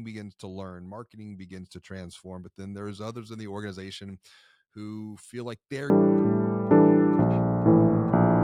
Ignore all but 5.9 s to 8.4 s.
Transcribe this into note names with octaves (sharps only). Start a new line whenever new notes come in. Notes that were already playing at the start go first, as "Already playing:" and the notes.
Already playing: A2 E3 G3 D4 A4
A2
E3 G3 D4 A4
A#1
A2 E3
A#1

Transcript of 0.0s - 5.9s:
begins to learn, marketing begins to transform. But then there's others in the organization who feel like they're